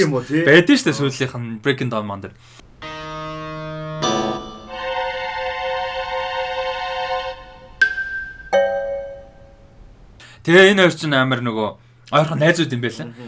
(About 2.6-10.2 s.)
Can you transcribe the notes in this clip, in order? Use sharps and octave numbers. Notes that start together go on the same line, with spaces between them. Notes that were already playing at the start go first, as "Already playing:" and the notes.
D#3
C#2 A2 B3 D6
C5 F#5 A5 A#5 C6
G6
C#5 E5 G5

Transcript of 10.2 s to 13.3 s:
Тэгээ энэ хоёр чинь амар нөгөө ойрхон найзууд юм байлаа.